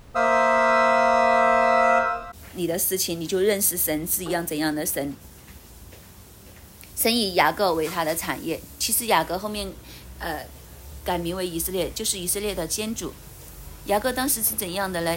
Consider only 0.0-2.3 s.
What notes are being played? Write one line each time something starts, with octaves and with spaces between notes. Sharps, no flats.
A#3 C5 E5 F5 D#6 E6